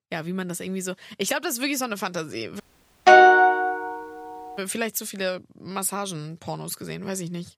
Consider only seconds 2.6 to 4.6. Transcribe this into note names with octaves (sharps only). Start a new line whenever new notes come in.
D#4 F#4 A#4 F#5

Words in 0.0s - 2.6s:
ja, wie man das irgendwie so. Ich glaube, das ist wirklich so eine Fantasie.